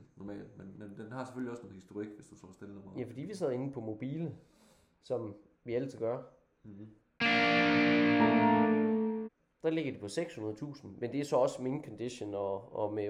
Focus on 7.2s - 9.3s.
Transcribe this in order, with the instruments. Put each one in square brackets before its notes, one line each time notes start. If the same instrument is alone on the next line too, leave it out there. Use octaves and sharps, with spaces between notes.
[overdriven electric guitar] A#3 D4
[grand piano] A3 A#5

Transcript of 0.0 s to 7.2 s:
normalt. Men, men den har selvfølgelig også noget historik, hvis du så stille nummer. Ja, fordi vi sidder inde på mobile, som vi altid gør. Mm-hmm.